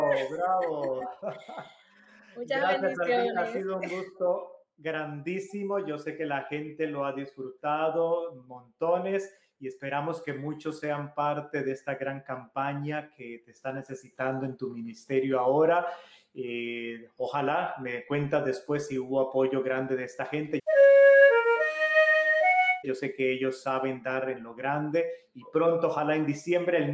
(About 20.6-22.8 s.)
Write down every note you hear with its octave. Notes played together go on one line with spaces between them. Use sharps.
D#5
C#5
A#4
A#4
D#5
F#5
F#5